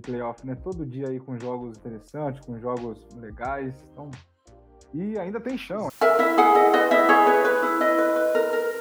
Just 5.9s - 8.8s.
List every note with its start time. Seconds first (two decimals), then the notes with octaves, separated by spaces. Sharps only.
6.01 A#4 E5
6.19 E4 E5
6.38 G#4 F#5
6.55 E4 D#5
6.74 B4 D#5
6.91 E4 E5
7.09 G#4 C#5
7.27 B4 C#5
7.45 B4
7.62 E4
7.81 E4 D#5
7.98 B4
8.16 B4
8.35 A#4
8.53 A#4